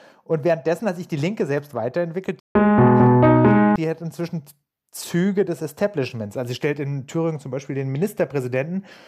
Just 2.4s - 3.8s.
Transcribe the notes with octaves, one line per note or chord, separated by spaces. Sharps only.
G#3
B2
B2
D#4
G#3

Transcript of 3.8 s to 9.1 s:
Die hat inzwischen Züge des Establishments. Also sie stellt in Thüringen zum Beispiel den Ministerpräsidenten